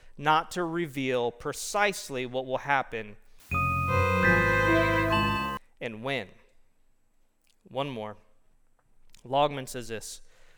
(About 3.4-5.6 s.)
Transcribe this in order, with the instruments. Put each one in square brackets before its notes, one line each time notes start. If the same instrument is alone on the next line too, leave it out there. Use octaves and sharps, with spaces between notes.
[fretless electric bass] F1 C#3 [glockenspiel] D#6 D#7
[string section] F#2 [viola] B4 C5
[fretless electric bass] G#1 B2 [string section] F3 G#4 [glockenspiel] G6 A6 B6
[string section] E4 E5
[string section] C#2 [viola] A5 [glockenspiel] C6 F#7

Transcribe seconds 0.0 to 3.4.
not to reveal precisely what will happen